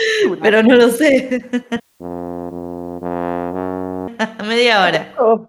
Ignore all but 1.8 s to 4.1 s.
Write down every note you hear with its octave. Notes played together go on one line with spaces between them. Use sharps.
F2
F2
F2
F#2